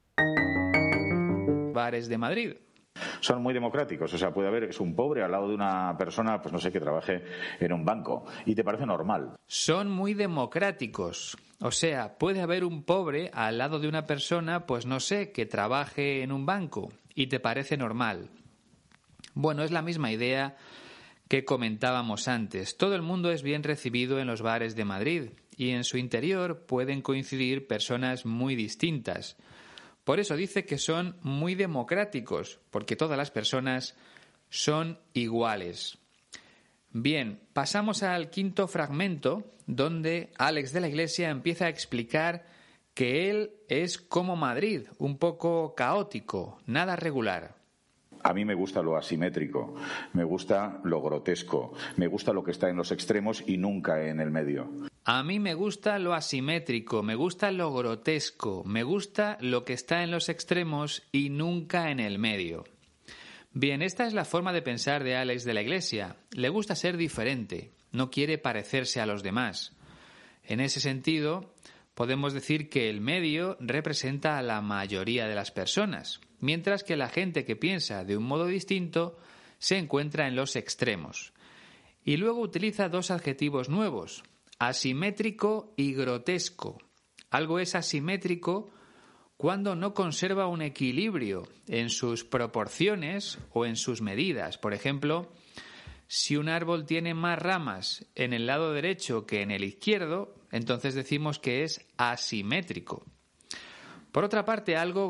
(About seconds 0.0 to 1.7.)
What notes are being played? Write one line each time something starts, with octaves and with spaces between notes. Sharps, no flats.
D#3 A#6
F#2 B6
F#2
D#3 C#7
G2 C#7
F3
G2
D3